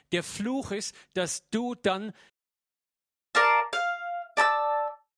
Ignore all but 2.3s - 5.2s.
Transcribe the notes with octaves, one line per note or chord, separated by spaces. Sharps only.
A#4 D5 F5 A5
F5
D5 A5 A#5 E6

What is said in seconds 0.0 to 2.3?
Der Fluch ist, dass du dann